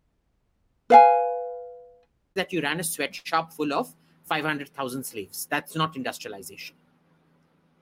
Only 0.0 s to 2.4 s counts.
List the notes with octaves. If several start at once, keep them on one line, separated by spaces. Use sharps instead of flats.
B4 F5 G#5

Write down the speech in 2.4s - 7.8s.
that you ran a sweatshop full of 500,000 slaves. That's not industrialization.